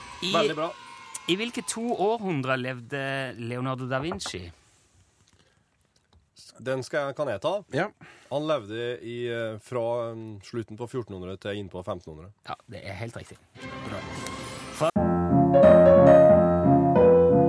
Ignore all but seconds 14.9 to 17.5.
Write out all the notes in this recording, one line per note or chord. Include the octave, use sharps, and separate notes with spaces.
F2
C#3 F3
C#5
F2 D#5
C#5
C#3 F3
D#5
F2
C#3 F3
F2 B4
C#3 F3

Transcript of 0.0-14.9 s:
I, Veldig bra. I hvilke to århundrer levde Leonardo da Vinci? Den skal jeg, kan jeg ta. Ja. Han levde i, eh, fra um, slutten på 1400 til inn på 1500. Ja, det er helt riktig. Fra